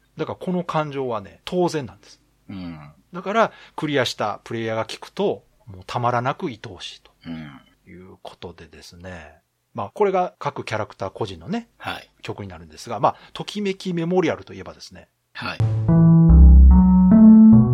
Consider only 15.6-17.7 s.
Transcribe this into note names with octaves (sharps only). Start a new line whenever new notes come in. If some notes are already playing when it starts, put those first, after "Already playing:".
Already playing: A2
E3
C2
F#3
A3
B2